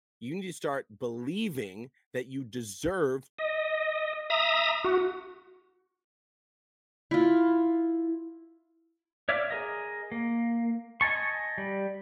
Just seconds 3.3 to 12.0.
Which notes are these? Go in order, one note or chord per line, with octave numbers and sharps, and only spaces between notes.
D#5
E5 A#5 D#6
F#4
E4 F4
C#5 D5 E5 F5 D6
G#4 A#4 D#5
A#3
D#5 G#5 A5 C#6
G3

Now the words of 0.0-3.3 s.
You need to start believing that you deserve